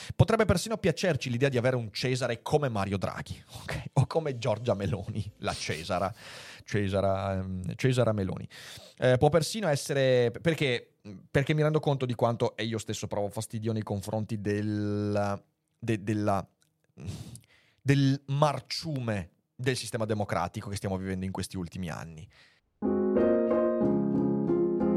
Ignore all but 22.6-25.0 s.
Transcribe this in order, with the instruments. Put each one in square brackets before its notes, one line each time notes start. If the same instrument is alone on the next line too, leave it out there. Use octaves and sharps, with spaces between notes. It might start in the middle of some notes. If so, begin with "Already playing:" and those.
[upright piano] G#3 C4 F#4
A#3 F4 C5 D#5
A#3 F4 C5 D#5
C#3 F3 G#3
C#3 F3 G#3
F3 G#3 C4 F4
F3 G#3 C4 F4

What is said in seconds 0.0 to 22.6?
Potrebbe persino piacerci l'idea di avere un Cesare come Mario Draghi, ok? O come Giorgia Meloni, la Cesara. Cesara, ehm, Cesara Meloni. Eh, può persino essere... perché, perché mi rendo conto di quanto, e io stesso provo fastidio nei confronti del de, della, del marciume del sistema democratico che stiamo vivendo in questi ultimi anni.